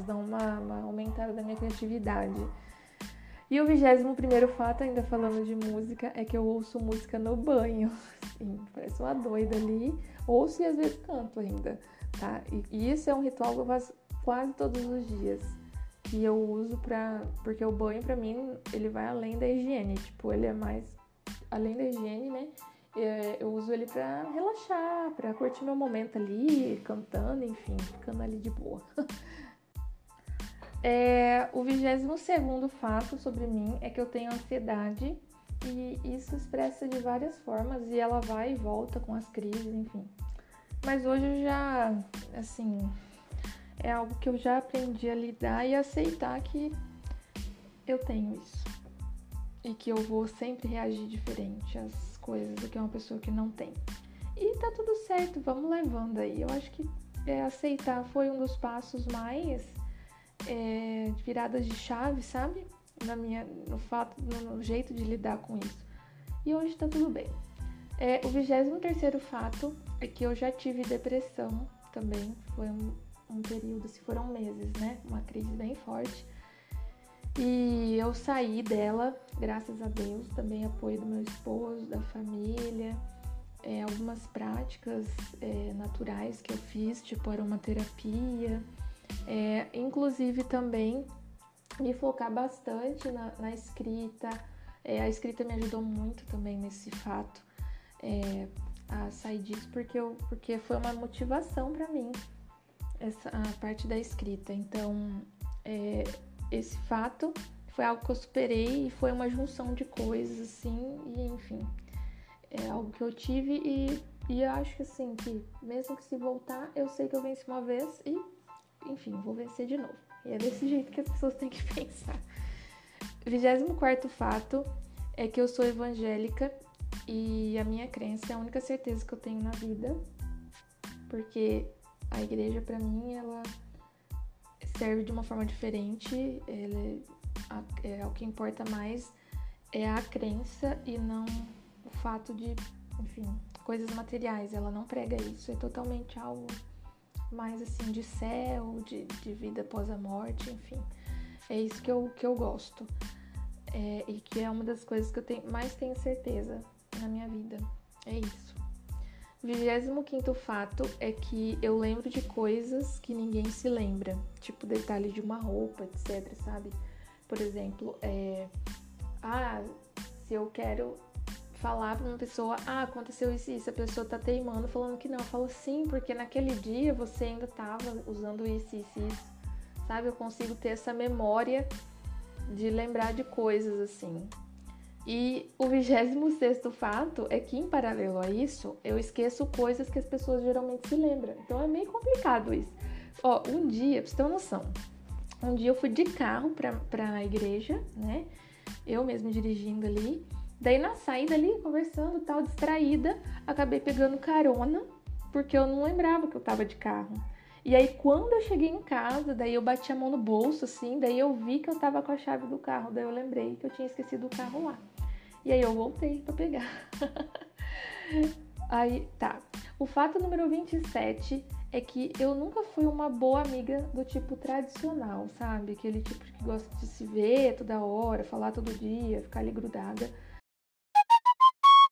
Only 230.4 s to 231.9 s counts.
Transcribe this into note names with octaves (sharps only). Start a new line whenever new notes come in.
G#5
A#5
B5
C6
C#6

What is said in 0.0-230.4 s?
dão uma, uma aumentada da minha criatividade. E o vigésimo primeiro fato, ainda falando de música, é que eu ouço música no banho. Sim, parece uma doida ali. Ouço e às vezes canto ainda, tá? E isso é um ritual que eu faço quase todos os dias. E eu uso pra... Porque o banho, pra mim, ele vai além da higiene. Tipo, ele é mais... Além da higiene, né? É, eu uso ele pra relaxar, pra curtir meu momento ali, cantando, enfim, ficando ali de boa. É, o vigésimo segundo fato sobre mim é que eu tenho ansiedade e isso expressa de várias formas e ela vai e volta com as crises, enfim. Mas hoje eu já, assim, é algo que eu já aprendi a lidar e aceitar que eu tenho isso. E que eu vou sempre reagir diferente às coisas do que uma pessoa que não tem. E tá tudo certo, vamos levando aí. Eu acho que é, aceitar foi um dos passos mais é, viradas de chave, sabe? Na minha, no fato, no, jeito de lidar com isso. E hoje tá tudo bem. É, o 23 terceiro fato é que eu já tive depressão também. Foi um, um período, se foram meses, né? Uma crise bem forte. E eu saí dela, graças a Deus, também apoio do meu esposo, da família, é, algumas práticas é, naturais que eu fiz, tipo aromaterapia, é, inclusive também me focar bastante na, na escrita. É, a escrita me ajudou muito também nesse fato é, a sair disso, porque, eu, porque foi uma motivação para mim essa a parte da escrita. Então, é, esse fato foi algo que eu superei e foi uma junção de coisas assim, e enfim, é algo que eu tive e, e eu acho que assim, que mesmo que se voltar, eu sei que eu venci uma vez e, enfim, vou vencer de novo. E é desse jeito que as pessoas têm que pensar. 24 fato é que eu sou evangélica e a minha crença é a única certeza que eu tenho na vida, porque a igreja para mim ela serve de uma forma diferente, ela é, é, o que importa mais é a crença e não o fato de, enfim, coisas materiais. Ela não prega isso, é totalmente algo mais assim de céu, de, de vida após a morte, enfim. É isso que eu, que eu gosto. É, e que é uma das coisas que eu tenho, mais tenho certeza na minha vida. É isso. 25 fato é que eu lembro de coisas que ninguém se lembra, tipo detalhes de uma roupa, etc, sabe? Por exemplo, é... ah, se eu quero falar para uma pessoa, ah, aconteceu isso e isso, a pessoa tá teimando, falando que não, eu falo sim, porque naquele dia você ainda tava usando isso, isso, isso, sabe? Eu consigo ter essa memória de lembrar de coisas assim. E o 26 fato é que, em paralelo a isso, eu esqueço coisas que as pessoas geralmente se lembram. Então é meio complicado isso. Ó, um dia, pra você ter uma noção, um dia eu fui de carro pra, pra igreja, né? Eu mesmo dirigindo ali. Daí na saída ali, conversando tal, distraída, acabei pegando carona, porque eu não lembrava que eu tava de carro. E aí, quando eu cheguei em casa, daí eu bati a mão no bolso, assim, daí eu vi que eu tava com a chave do carro, daí eu lembrei que eu tinha esquecido o carro lá. E aí eu voltei para pegar. aí, tá. O fato número 27 é que eu nunca fui uma boa amiga do tipo tradicional, sabe? Aquele tipo que gosta de se ver toda hora, falar todo dia, ficar ali grudada.